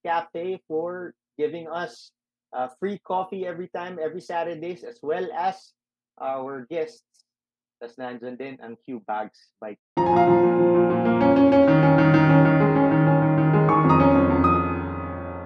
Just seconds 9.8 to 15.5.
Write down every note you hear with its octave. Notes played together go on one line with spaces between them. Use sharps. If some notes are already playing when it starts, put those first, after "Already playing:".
F3 A#5
G#5
A#2 F5 A#5
F3
A#2
F3
A#2
A#2
A#3
C#4
C#4
C#4
D#3
C#4
D#3
D#3
C#4
D#3
G#3
C#4
D#3
C#4
D#3
D#3
G#3
D#3 G#5 C#6
F2
A#5 D#6
C#4
F2
F2
D#6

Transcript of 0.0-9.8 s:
Cafe for giving us uh, free coffee every time, every Saturdays, as well as our guests. Tapos nandyan din ang Q Bags by